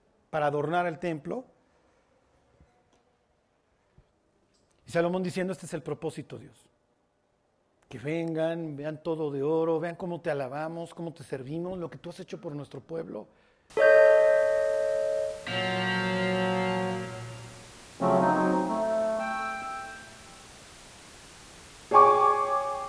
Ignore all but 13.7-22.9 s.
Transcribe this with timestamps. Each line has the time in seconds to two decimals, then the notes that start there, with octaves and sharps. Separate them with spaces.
13.77 A4 C#5 D#5 G6
15.48 A#2 F3 F#3
18.01 C#3 F3 F#3 A3 C4 C#4
18.21 F#3 C4 D#4
18.69 A3
19.19 G5 E6
21.91 G#4 C#5 G5 G#5 C#6 D6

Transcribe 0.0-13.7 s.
para adornar el templo. Y Salomón diciendo, este es el propósito, Dios. Que vengan, vean todo de oro, vean cómo te alabamos, cómo te servimos, lo que tú has hecho por nuestro pueblo.